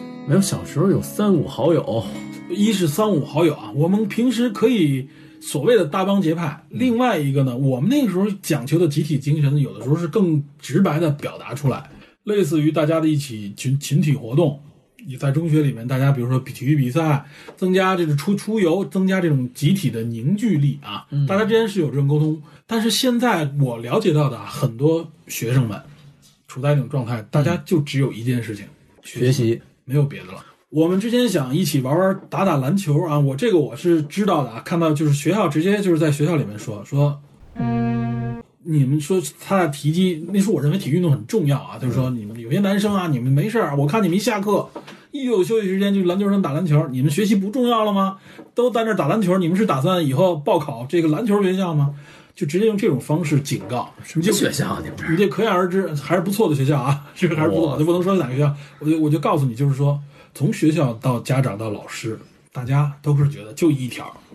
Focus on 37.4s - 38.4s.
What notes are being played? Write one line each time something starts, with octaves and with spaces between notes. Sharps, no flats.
B2 A#3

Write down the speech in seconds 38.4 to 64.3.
你们说他的提及，那时候我认为体育运动很重要啊，就是说你们有些男生啊，你们没事儿，我看你们一下课，一有休息时间就篮球场打篮球，你们学习不重要了吗？都在那打篮球，你们是打算以后报考这个篮球学校吗？就直接用这种方式警告，什么学校啊？你们你这可想而知，还是不错的学校啊， 这个还是不错的，就不能说是哪个学校。我就我就告诉你，就是说，从学校到家长到老师，大家都是觉得就一条，